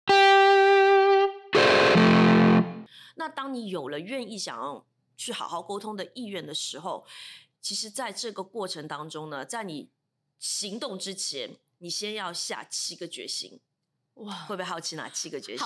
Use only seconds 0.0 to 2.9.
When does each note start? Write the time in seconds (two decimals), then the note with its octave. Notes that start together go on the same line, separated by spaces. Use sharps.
0.09 G4
1.55 F#4 G#4 A4 C5 D5
1.95 F3 A3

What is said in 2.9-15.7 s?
那当你有了愿意想要去好好沟通的意愿的时候，其实在这个过程当中呢，在你行动之前，你先要下七个决心。哇，会不会好奇哪七个决心？